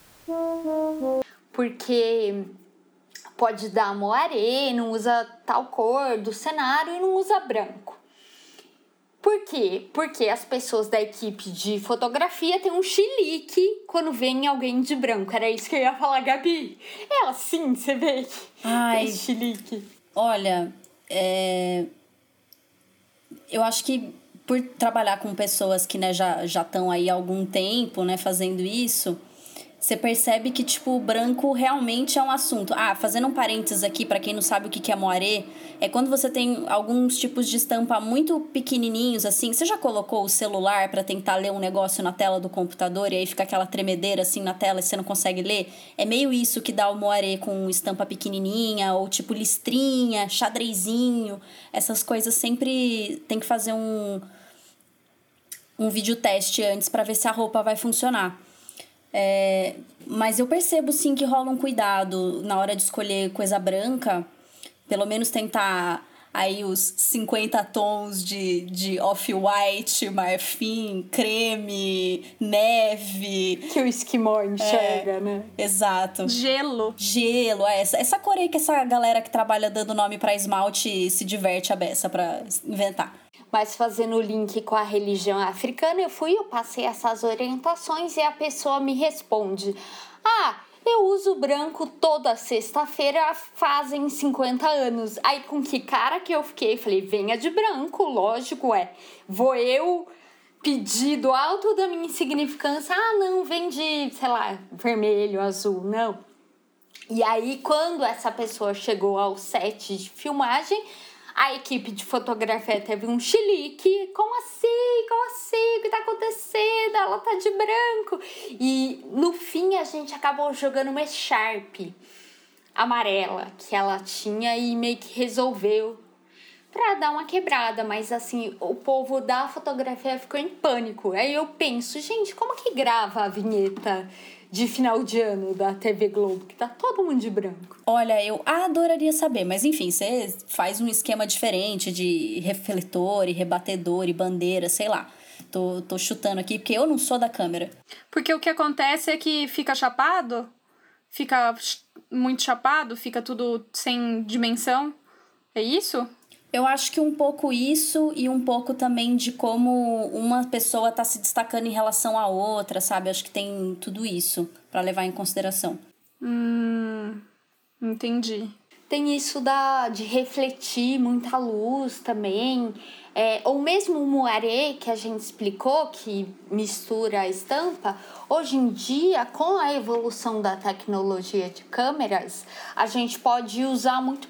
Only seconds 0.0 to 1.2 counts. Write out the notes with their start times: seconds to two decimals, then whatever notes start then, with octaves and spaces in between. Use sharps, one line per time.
0.28 E4
0.64 D#4
1.00 C4